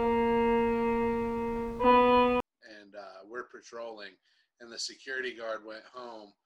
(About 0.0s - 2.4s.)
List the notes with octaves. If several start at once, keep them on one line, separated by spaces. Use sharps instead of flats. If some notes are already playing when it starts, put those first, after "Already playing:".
Already playing: A#3
B3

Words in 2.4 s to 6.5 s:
and uh, we're patrolling. And the security guard went home.